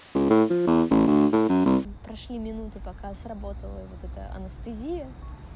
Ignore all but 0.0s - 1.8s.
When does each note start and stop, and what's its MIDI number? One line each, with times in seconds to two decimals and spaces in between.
0.15 0.28 37
0.30 0.44 45
0.50 0.64 53
0.67 0.83 40
0.91 1.03 33
1.08 1.27 38
1.33 1.45 45
1.49 1.62 42
1.66 1.77 36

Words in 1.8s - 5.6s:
прошли минуты, пока сработала вот эта анестезия.